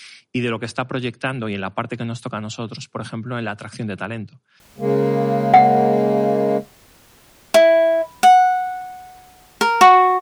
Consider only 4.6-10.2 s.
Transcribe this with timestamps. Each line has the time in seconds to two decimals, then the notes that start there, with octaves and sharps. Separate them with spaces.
4.79 C#3 G#3 A#3
5.54 F#5
7.54 E4
8.23 F#5
9.61 A#4
9.81 F#4